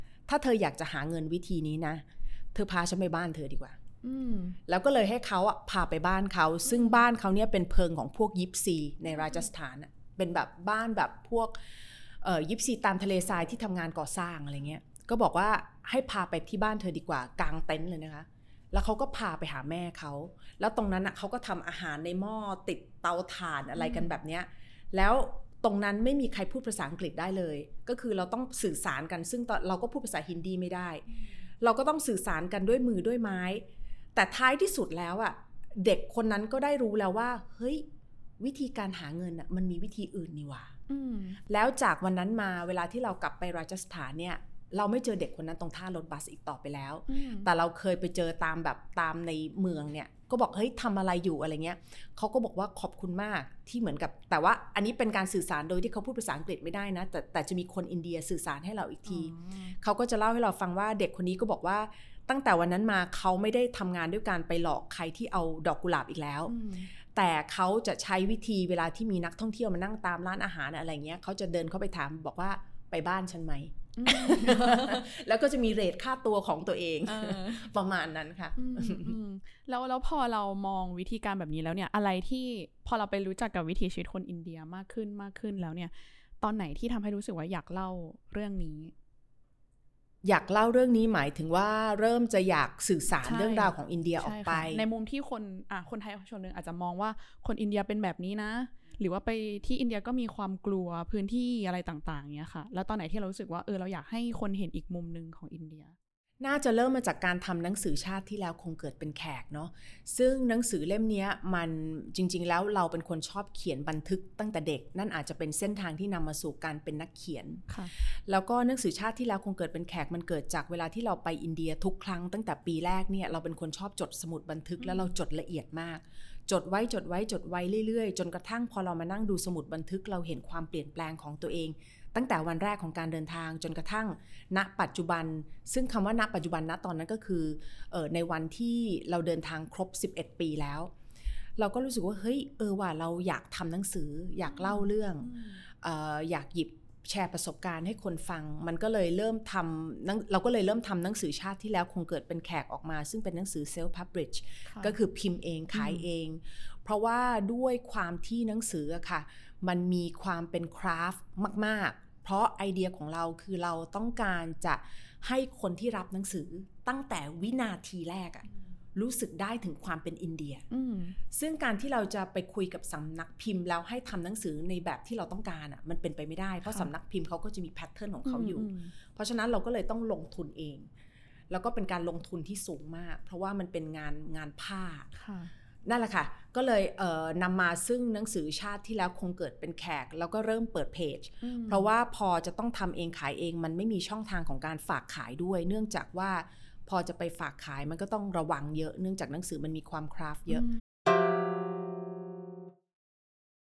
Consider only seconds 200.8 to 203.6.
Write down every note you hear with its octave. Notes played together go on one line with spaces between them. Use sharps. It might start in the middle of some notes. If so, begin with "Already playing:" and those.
F3 F#3 G4 E5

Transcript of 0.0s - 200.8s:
ถ้าเธออยากจะหาเงินวิธีนี้นะเธอพาฉันไปบ้านเธอดีกว่าอืมแล้วก็เลยให้เขาอะพาไปบ้านเขา ซึ่งบ้านเขาเนี่ยเป็นเพิงของพวกยิปซีในราชสถานอะเป็นแบบบ้านแบบพวกเอ่อยิปซีตามทะเลทรายที่ทำงานก่อสร้างอะไรเงี้ยก็บอกว่าให้พาไปที่บ้านเธอดีกว่ากางเต็นท์เลยนะคะแล้วเขาก็พาไปหาแม่เขาแล้วตรงนั้นอะเขาก็ทำอาหารในหม้อติดเตาถ่านอะไรกันแบบเนี้ยแล้วตรงนั้นไม่มีใครพูดภาษาอังกฤษได้เลยก็คือเราต้องสื่อสารกัน ซึ่งตอนเราก็พูดภาษาฮินดีไม่ได้เราก็ต้องสื่อสารกันด้วยมือด้วยไม้แต่ท้ายที่สุดแล้วอะเด็กคนนั้นก็ได้รู้แล้วว่า เฮ้ยวิธีการหาเงินอะมันมีวิธีอื่นนี่หว่าอืมแล้วจากวันนั้นมาเวลาที่เรากลับไปราชสถานเนี่ยเราไม่เจอเด็กคนนั้นตรงท่ารถบัสอีกต่อไปแล้วอืมแต่เราเคยไปเจอตามแบบตามในเมืองเนี่ย ก็บอกเฮ้ยทำอะไรอยู่อะไรเงี้ยเขาก็บอกว่าขอบคุณมากที่เหมือนกับ แต่ว่าอันนี้เป็นการสื่อสารโดยที่เขาพูดภาษาอังกฤษไม่ได้นะ แต่แต่จะมีคนอินเดียสื่อสารให้เราอีกทีเขาก็จะเล่าให้เราฟังว่าเด็กคนนี้ก็บอกว่าตั้งแต่วันนั้นมาเขาไม่ได้ทำงานด้วยการไปหลอกใครที่เอาดอกกุหลาบอีกแล้วอืมแต่เขาจะใช้วิธีเวลาที่มีนักท่องเที่ยวมานั่งตามร้านอาหารอะไรเงี้ยเขาจะเดินเข้าไปถามบอกว่าไปบ้านฉันไหมแล้วก็จะมีเรทค่าตัวของตัวเองเออประมาณนั้นค่ะอืมอืมแล้วแล้วพอเรามองวิธีการแบบนี้แล้วเนี่ย อะไรที่พอเราไปรู้จักกับวิถีชีวิตคนอินเดียมากขึ้นมากขึ้นแล้วเนี่ยตอนไหนที่ทำให้รู้สึกว่าอยากเล่าเรื่องนี้อยากเล่าเรื่องนี้หมายถึงว่าเริ่มจะอยากสื่อสารใช่เรื่องราวของอินเดียออกไปใช่ค่ะในมุมที่คนอะคนไทยชนหนึ่งอาจจะมองว่าคนอินเดียเป็นแบบนี้นะหรือว่าไปที่อินเดียก็มีความกลัวพื้นที่อะไรต่างๆเนี้ยค่ะ แล้วตอนไหนที่เรารู้สึกว่าเออเราอยากให้คนเห็นอีกมุมหนึ่งของอินเดียน่าจะเริ่มมาจากการทำหนังสือชาติที่แล้วคงเกิดเป็นแขกเนาะซึ่งหนังสือเล่มเนี้ยมันจริง ๆ แล้วเราเป็นคนชอบเขียนบันทึกตั้งแต่เด็ก นั่นอาจจะเป็นเส้นทางที่นำมาสู่การเป็นนักเขียนค่ะแล้วก็หนังสือชาติที่แล้วคงเกิดเป็นแขกมันเกิดจากเวลาที่เราไปอินเดียทุกครั้งตั้งแต่ปีแรกเนี่ยเราเป็นคนชอบจดสมุดบันทึกแล้วเราจดละเอียดมากจดไว้จดไว้จดไว้เรื่อยๆ จนกระทั่งพอเรามานั่งดูสมุดบันทึกเราเห็นความเปลี่ยนแปลงของตัวเองตั้งแต่วันแรกของการเดินทางจนกระทั่งณปัจจุบันซึ่งคำว่าณปัจจุบันณตอนนั้นก็คือเออในวันที่ เราเดินทางครบ 11 ปีแล้ว เราก็รู้สึกว่าเฮ้ยเออว่าเราอยากทำหนังสือ อยากเล่าเรื่องเอออยากหยิบ แชร์ประสบการณ์ให้คนฟัง มันก็เลยเริ่มทำหนังเราก็เลยเริ่มทำหนังสือชาติที่แล้วคงเกิดเป็นแขกออกมา ซึ่งเป็นหนังสือ self publish ค่ะก็คือพิมพ์เองขายเองเพราะว่าด้วยความที่หนังสืออะค่ะมันมีความเป็นคราฟต์มาก ๆ เพราะไอเดียของเราคือเราต้องการจะให้คนที่รับหนังสือตั้งแต่วินาทีแรกอะรู้สึกได้ถึงความเป็นอินเดียอืมซึ่งการที่เราจะไปคุยกับสำนักพิมพ์ แล้วให้ทำหนังสือในแบบที่เราต้องการอะมันเป็นไปไม่ได้ เพราะค่ะสำนักพิมพ์เขาก็จะมีแพทเทิร์นของเขาอยู่มเพราะฉะนั้นเราก็เลยต้องลงทุนเองแล้วก็เป็นการลงทุนที่สูงมาก เพราะว่ามันเป็นงานงานผ้าค่ะนั่นแหละค่ะ ก็เลยเอ่อนำมาซึ่งหนังสือชาติที่แล้วคงเกิดเป็นแขก แล้วก็เริ่มเปิดเพจอืมเพราะว่าพอจะต้องทำเองขายเองมันไม่มีช่องทางของการฝากขายด้วย เนื่องจากว่าพอจะไปฝากขายมันก็ต้องระวังเยอะเนื่องจากหนังสือมันมีความคราฟต์เยอะ